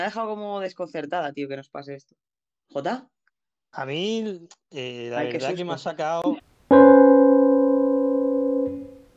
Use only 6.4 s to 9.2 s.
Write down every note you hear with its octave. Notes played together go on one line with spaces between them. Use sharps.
C#4 B4 C5